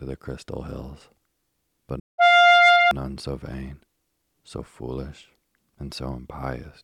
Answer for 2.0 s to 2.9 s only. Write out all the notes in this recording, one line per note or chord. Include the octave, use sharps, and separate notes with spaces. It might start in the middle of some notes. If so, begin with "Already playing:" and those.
F5